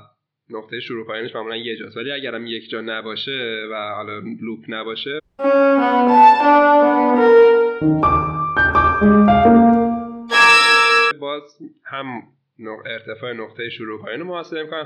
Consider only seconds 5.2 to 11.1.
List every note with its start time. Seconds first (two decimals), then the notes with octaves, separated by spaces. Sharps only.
5.41 C#4
5.80 B3
6.10 A5
6.44 D4
6.82 B3
7.17 A#4
7.81 D#3
8.03 D6
8.57 G6
8.75 D6
9.01 G#3
9.28 F5
9.45 A#3
10.31 A#4 D6 E6 G#6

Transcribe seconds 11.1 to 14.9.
باز هم ارتفاع نقطه شروع پایان رو محاسبه می‌کنن.